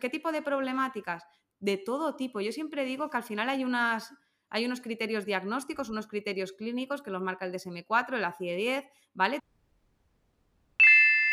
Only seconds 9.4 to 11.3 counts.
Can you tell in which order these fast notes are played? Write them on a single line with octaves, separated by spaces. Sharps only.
E7 C7 A6